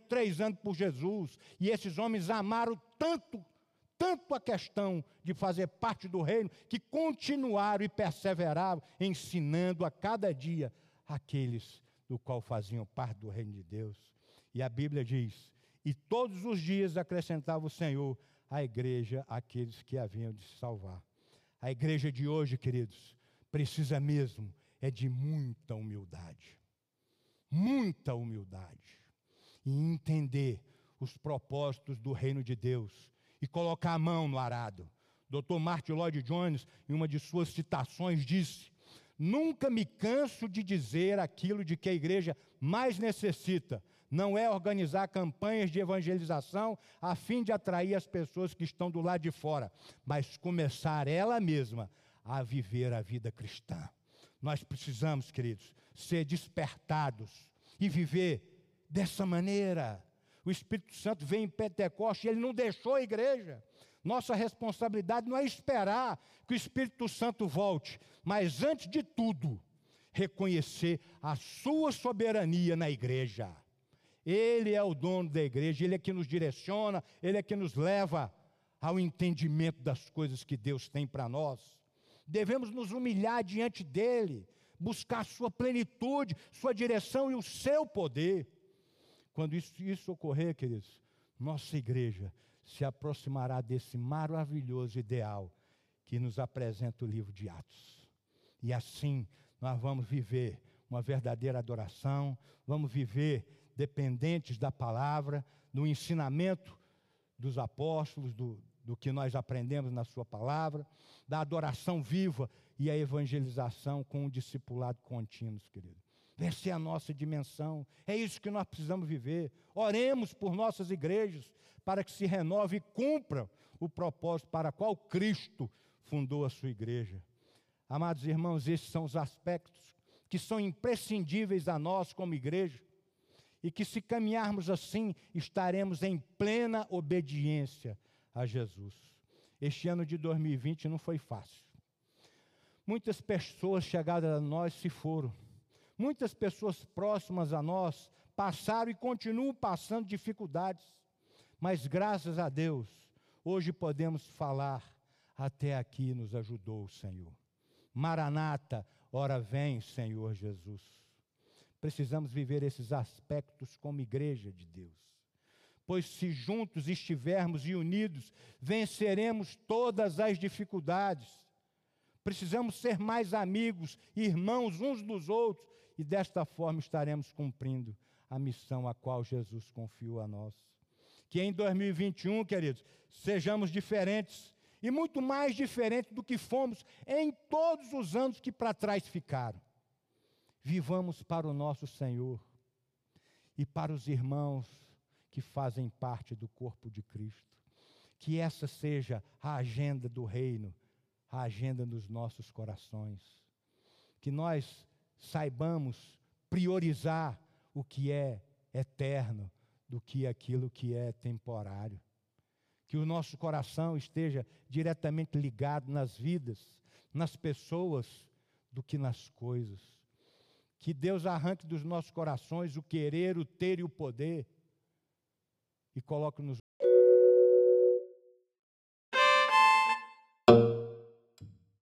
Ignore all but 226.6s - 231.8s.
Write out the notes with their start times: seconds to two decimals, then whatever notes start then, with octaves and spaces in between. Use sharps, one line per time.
226.80 F#4 B4 C#5
229.13 C5 D5
229.50 A5 C6
230.48 A#2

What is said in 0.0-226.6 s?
três anos por Jesus. E esses homens amaram tanto, tanto a questão de fazer parte do reino, que continuaram e perseveraram, ensinando a cada dia aqueles do qual faziam parte do reino de Deus. E a Bíblia diz: E todos os dias acrescentava o Senhor à igreja aqueles que haviam de se salvar. A igreja de hoje, queridos, precisa mesmo é de muita humildade. Muita humildade. E entender os propósitos do reino de Deus e colocar a mão no arado. Dr. Martin Lloyd Jones, em uma de suas citações, disse: Nunca me canso de dizer aquilo de que a igreja mais necessita. Não é organizar campanhas de evangelização a fim de atrair as pessoas que estão do lado de fora, mas começar ela mesma a viver a vida cristã. Nós precisamos, queridos, ser despertados e viver dessa maneira. O Espírito Santo veio em Pentecoste ele não deixou a igreja. Nossa responsabilidade não é esperar que o Espírito Santo volte, mas antes de tudo, reconhecer a sua soberania na igreja. Ele é o dono da igreja, ele é que nos direciona, ele é que nos leva ao entendimento das coisas que Deus tem para nós devemos nos humilhar diante dele, buscar sua plenitude, sua direção e o seu poder. Quando isso, isso ocorrer, queridos, nossa igreja se aproximará desse maravilhoso ideal que nos apresenta o livro de Atos. E assim nós vamos viver uma verdadeira adoração, vamos viver dependentes da palavra, do ensinamento dos apóstolos, do, do que nós aprendemos na Sua palavra, da adoração viva e a evangelização com o discipulado contínuo, querido. Essa é a nossa dimensão, é isso que nós precisamos viver. Oremos por nossas igrejas para que se renove e cumpra o propósito para qual Cristo fundou a sua igreja. Amados irmãos, esses são os aspectos que são imprescindíveis a nós como igreja e que, se caminharmos assim, estaremos em plena obediência a Jesus. Este ano de 2020 não foi fácil. Muitas pessoas chegadas a nós se foram. Muitas pessoas próximas a nós passaram e continuam passando dificuldades. Mas graças a Deus, hoje podemos falar: até aqui nos ajudou o Senhor. Maranata, ora vem, Senhor Jesus. Precisamos viver esses aspectos como igreja de Deus pois se juntos estivermos e unidos, venceremos todas as dificuldades. Precisamos ser mais amigos, irmãos uns dos outros, e desta forma estaremos cumprindo a missão a qual Jesus confiou a nós. Que em 2021, queridos, sejamos diferentes e muito mais diferentes do que fomos em todos os anos que para trás ficaram. Vivamos para o nosso Senhor e para os irmãos que fazem parte do corpo de Cristo. Que essa seja a agenda do reino, a agenda dos nossos corações. Que nós saibamos priorizar o que é eterno do que aquilo que é temporário. Que o nosso coração esteja diretamente ligado nas vidas, nas pessoas, do que nas coisas. Que Deus arranque dos nossos corações o querer, o ter e o poder e coloque nos